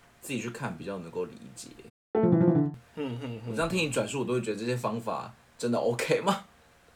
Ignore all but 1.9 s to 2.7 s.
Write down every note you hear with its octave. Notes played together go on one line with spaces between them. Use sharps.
A3
F3
E3
F3
E3
D3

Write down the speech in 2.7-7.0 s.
嗯嗯我这样听你转述，我都会觉得这些方法真的 OK 吗？